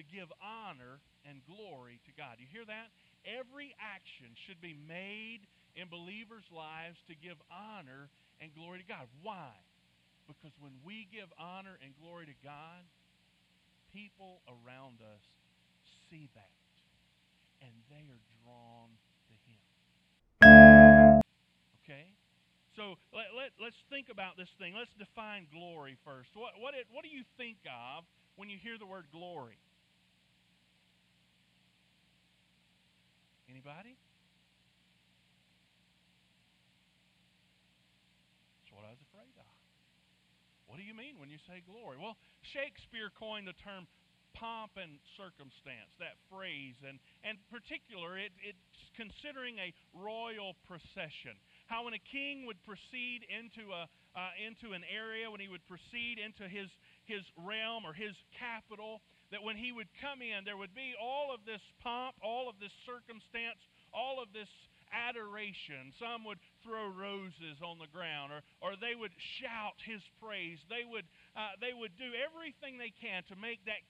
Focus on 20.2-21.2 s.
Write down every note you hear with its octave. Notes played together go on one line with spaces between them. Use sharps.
D2 E5 F5 G#6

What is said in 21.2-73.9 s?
Okay? So let, let, let's think about this thing. Let's define glory first. What, what, it, what do you think of when you hear the word glory? Anybody? That's what I was afraid of. What do you mean when you say glory? Well, Shakespeare coined the term pomp and circumstance, that phrase, and, and particular, it, it's considering a royal procession how when a king would proceed into a uh, into an area, when he would proceed into his his realm or his capital, that when he would come in, there would be all of this pomp, all of this circumstance, all of this adoration. Some would throw roses on the ground, or, or they would shout his praise. They would, uh, they would do everything they can to make that